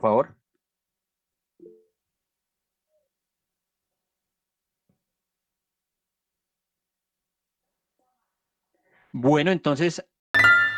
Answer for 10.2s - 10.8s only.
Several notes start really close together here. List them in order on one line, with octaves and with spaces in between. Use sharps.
A6 B6 F6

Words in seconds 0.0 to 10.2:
favor. Bueno, entonces